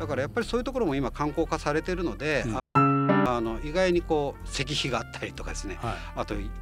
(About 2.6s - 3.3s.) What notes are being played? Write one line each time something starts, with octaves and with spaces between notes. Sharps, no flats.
C#3 E6
G3 D4